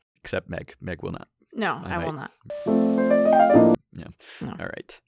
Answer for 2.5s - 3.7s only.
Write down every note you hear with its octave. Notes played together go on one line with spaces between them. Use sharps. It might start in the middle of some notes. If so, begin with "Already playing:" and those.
Already playing: D5
F3 A3 C4 F4
C5
D5
D#5
G5
F5
D5
A2 F3 A#3 D4 D#5